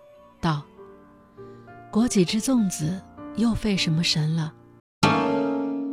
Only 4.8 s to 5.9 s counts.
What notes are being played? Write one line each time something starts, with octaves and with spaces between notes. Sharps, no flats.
A3 A#3 C#4 D#4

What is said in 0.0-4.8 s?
道。裹几只粽子，又费什么神了？